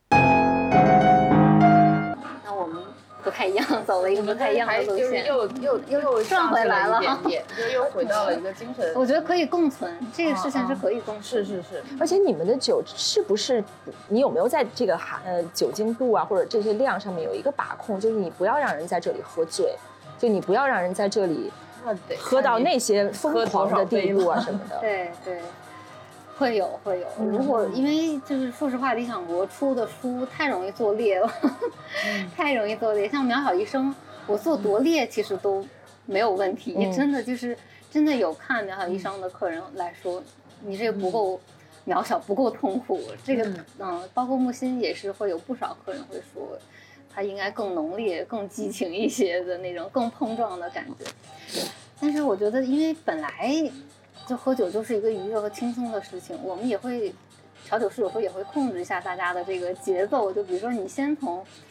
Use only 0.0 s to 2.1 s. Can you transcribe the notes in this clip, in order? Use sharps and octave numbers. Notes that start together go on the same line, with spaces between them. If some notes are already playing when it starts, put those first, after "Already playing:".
F1 F2 C3 G#5
C2 C3 D#3 G#3 C4 F#5
F#5
F#5
G#1 G#2 D#3
F5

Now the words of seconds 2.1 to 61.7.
那我们不太一样，走了一个不太一样的路线。又又又又转回来了上去一点点，就又回到了一个精神。我觉得可以共存，这个事情是可以共存。是是是，而且你们的酒是不是，你有没有在这个含呃酒精度啊或者这些量上面有一个把控？就是你不要让人在这里喝醉，就你不要让人在这里喝到那些疯狂的地步啊什么的。对 对，会有会有。嗯如果因为就是说实话，理想国出的书太容易做裂了，嗯 太容易做裂。像渺小一生，我做多裂其实都没有问题，嗯 真的就是真的有看渺小一生的客人来说，你这个不够。渺小不够痛苦，这个嗯嗯，包括木心也是会有不少客人会说，他应该更浓烈、更激情一些的那种，更碰撞的感觉。但是我觉得，因为本来就喝酒就是一个愉悦和轻松的事情，我们也会调酒师有时候也会控制一下大家的这个节奏，就比如说你先从